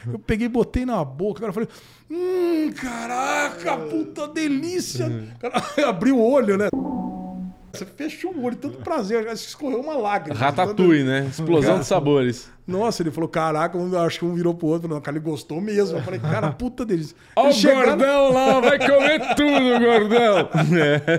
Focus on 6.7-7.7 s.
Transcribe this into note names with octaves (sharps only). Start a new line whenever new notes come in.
C4
F#3
D4
B3
F#3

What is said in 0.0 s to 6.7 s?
Eu peguei, botei na boca, cara, eu falei, hum, caraca, puta delícia. Cara, abriu o olho, né?